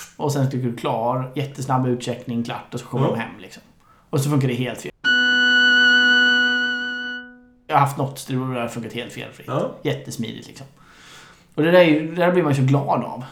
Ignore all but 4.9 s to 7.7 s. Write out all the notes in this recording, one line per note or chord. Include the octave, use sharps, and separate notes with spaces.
B3 F#6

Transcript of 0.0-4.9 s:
Och sen klickar du klar. Jättesnabb utcheckning, klart. Och så kommer Mm. de hem liksom. Och så funkar det helt fel.